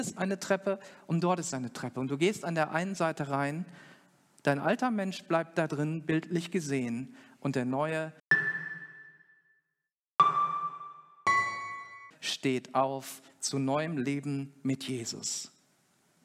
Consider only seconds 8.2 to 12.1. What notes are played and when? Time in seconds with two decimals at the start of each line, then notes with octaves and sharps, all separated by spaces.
8.31 A6
10.20 D6
11.27 C#6 B6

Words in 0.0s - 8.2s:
ist eine Treppe und dort ist eine Treppe. Und du gehst an der einen Seite rein. Dein alter Mensch bleibt da drin, bildlich gesehen. Und der neue